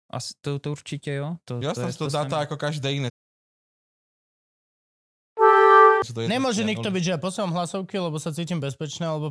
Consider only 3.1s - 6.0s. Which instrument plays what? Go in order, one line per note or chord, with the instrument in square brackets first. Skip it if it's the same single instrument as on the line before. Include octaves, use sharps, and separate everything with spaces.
[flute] G4 [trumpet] A4